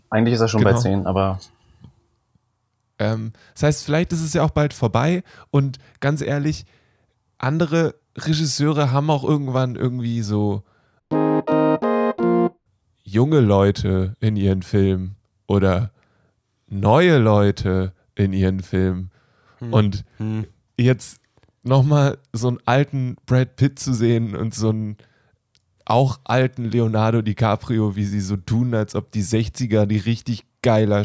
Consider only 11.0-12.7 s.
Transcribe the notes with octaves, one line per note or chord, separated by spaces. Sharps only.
D#3 C4 D#4 G#4
D#3 C4 D#4 A#4 D#5
A#3 G#4 C5 D#5
F3 A#3 F4